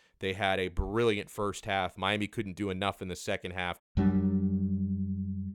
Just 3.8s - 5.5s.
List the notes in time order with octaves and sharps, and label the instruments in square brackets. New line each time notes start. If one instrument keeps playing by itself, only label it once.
[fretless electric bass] F#2 F#3 G3 D4